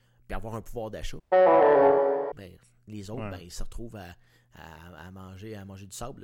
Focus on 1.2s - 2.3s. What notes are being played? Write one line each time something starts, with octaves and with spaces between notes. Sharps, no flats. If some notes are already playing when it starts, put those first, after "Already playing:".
F#3
E3
D3
C#3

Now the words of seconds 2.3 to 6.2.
Ben, les autres, ben, ils se retrouvent à, à, manger à manger du sable.